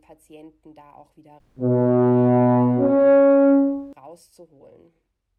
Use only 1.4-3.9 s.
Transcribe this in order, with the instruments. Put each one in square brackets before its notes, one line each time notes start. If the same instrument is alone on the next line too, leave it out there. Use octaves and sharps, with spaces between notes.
[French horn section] B2
C#4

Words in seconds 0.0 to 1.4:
Patienten da auch wieder